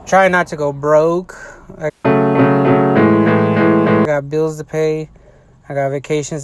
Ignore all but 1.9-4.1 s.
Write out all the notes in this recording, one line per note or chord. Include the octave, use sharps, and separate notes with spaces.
C#3 F#3 A3
C#3 F#3 A3
C#3 F#3 A3
A2 E3 G#3
A2 E3 G#3
A2 E3 G#3
A2 E3 G#3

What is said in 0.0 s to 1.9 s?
try not to go broke. I